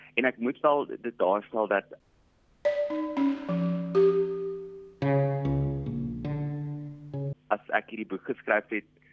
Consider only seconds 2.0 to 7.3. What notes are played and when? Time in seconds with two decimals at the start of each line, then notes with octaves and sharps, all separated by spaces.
2.65 D5
2.90 D#4
3.17 C#4
3.49 F3
3.95 G4
5.02 C#3
5.45 C#2
5.86 A#1
6.25 D3
7.13 C#3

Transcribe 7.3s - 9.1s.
as ek hierdie boek geskryf het